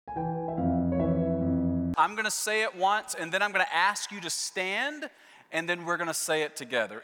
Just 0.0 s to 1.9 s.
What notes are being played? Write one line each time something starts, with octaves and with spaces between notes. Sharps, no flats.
G#5
E3 G5
E5
F2 F5
C#5
E3 E5
F2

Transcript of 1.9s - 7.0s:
I'm going to say it once, and then I'm going to ask you to stand and then we're going to say it together.